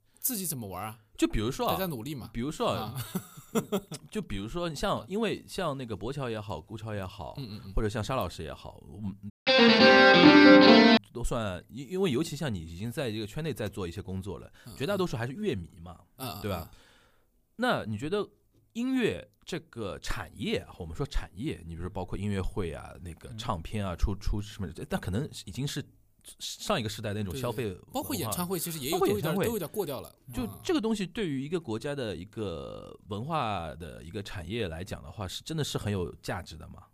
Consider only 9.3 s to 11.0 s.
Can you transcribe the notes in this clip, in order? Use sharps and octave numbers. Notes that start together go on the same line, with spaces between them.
C4
A#3
A3
G3 C4
F3
G3 D4
C4
G3
A3 A#3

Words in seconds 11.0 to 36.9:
都算，因因为尤其像你已经在这个圈内在做一些工作了，绝大多数还是乐迷嘛，嗯，对吧？那你觉得音乐这个产业啊，我们说产业，你比如说包括音乐会啊、那个唱片啊、出出什么，但可能已经是上一个时代的那种消费，包括演唱。会，其实也有包括都有点都有点过掉了。就嗯这个东西对于一个国家的一个文化的一个产业来讲的话，是真的是很有价值的嘛？